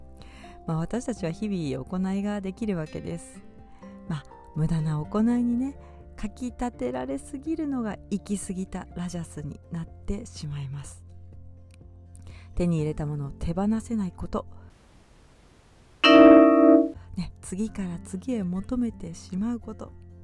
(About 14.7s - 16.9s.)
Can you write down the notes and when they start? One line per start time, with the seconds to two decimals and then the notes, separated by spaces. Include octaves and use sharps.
16.04 C#4 D#4 E4 A#4 D5 E5